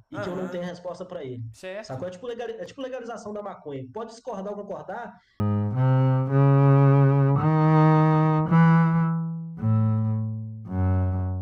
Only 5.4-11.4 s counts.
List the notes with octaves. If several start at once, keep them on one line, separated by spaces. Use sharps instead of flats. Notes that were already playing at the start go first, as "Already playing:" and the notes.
Already playing: G#2
C3
C#3
D#3
E3
A2
F#2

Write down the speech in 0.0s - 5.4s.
E que eu não tenho resposta para ele. Certo. Sacou? É tipo, é tipo legalização da maconha. Pode discordar ou concordar,